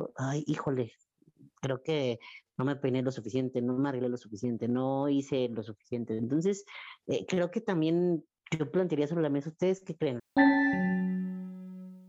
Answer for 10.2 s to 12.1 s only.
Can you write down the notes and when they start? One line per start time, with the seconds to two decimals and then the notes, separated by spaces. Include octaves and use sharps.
10.37 C#4 G5 A5 A6 B6
10.73 F#3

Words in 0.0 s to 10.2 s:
ay, híjole, creo que no me peiné lo suficiente, no me arreglé lo suficiente, no hice lo suficiente. Entonces, eh, creo que también yo plantearía sobre la mesa, ¿ustedes qué creen?